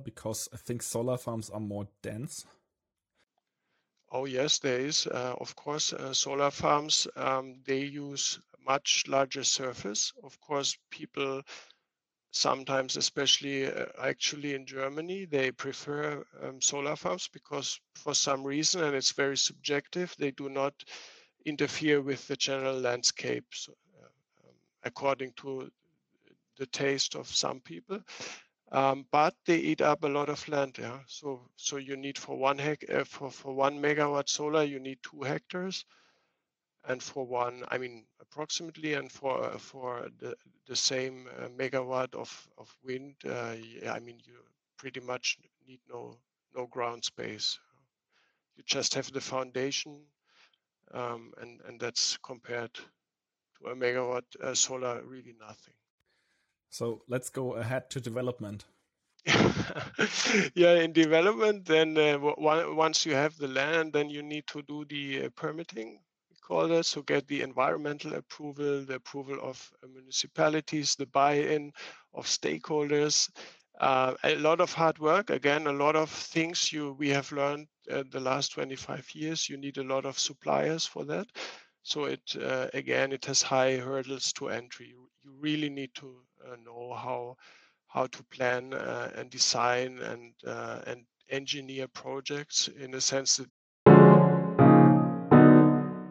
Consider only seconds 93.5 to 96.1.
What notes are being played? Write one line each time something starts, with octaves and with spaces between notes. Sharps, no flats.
D3 F3 G#3 C#4 F#4
C#3 F3 A#3 D#4
D3 F#3 B3 D#4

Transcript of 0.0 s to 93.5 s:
Because I think solar farms are more dense. Oh, yes, there is. Uh, of course, uh, solar farms, um, they use much larger surface. Of course, people sometimes, especially uh, actually in Germany, they prefer um, solar farms because for some reason, and it's very subjective, they do not interfere with the general landscape so, uh, um, according to the taste of some people. Um, but they eat up a lot of land. Yeah, so so you need for one hec uh, for for one megawatt solar you need two hectares, and for one I mean approximately, and for uh, for the the same uh, megawatt of of wind, uh, yeah, I mean you pretty much need no no ground space. You just have the foundation, um, and and that's compared to a megawatt uh, solar really nothing. So let's go ahead to development. yeah, in development, then uh, once you have the land, then you need to do the uh, permitting. We call that so get the environmental approval, the approval of uh, municipalities, the buy-in of stakeholders. Uh, a lot of hard work. Again, a lot of things you we have learned uh, the last 25 years. You need a lot of suppliers for that. So it uh, again, it has high hurdles to entry. You, you really need to know how how to plan uh, and design and uh, and engineer projects in a sense that